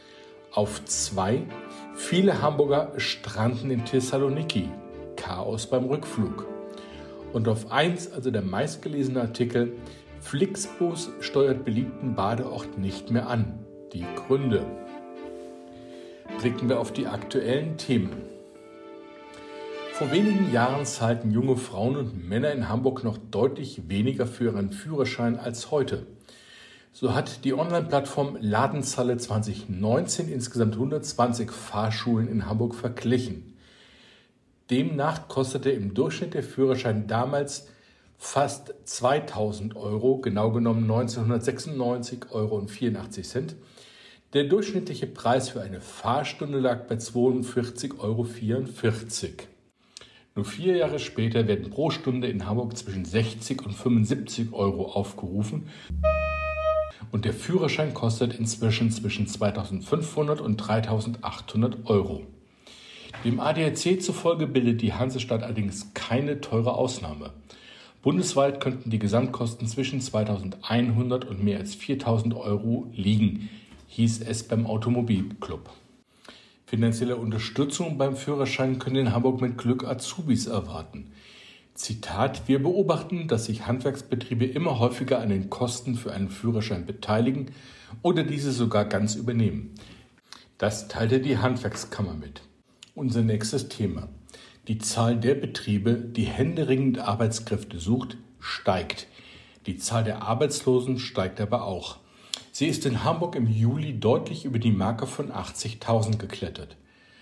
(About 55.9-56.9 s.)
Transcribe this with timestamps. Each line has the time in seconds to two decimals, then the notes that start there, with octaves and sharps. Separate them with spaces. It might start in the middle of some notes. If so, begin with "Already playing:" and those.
Already playing: D2 F3
56.04 D#5